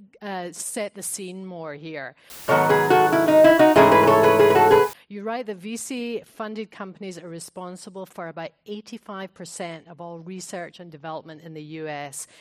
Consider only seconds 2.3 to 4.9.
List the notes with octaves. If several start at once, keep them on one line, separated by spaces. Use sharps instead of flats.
G#2 D#3 F#3 B3 A4 C#5
G#4 B4
F#4 A4
E4
D#4
E4
D#4 F#4
G#2 E3 A3 C#4 E4 G#4
G#4 B4
B4
A4 C#5
G#4 B4
G#4 B4
B4
F#4 A4
G#4 B4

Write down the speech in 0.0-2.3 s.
uh, set the scene more here.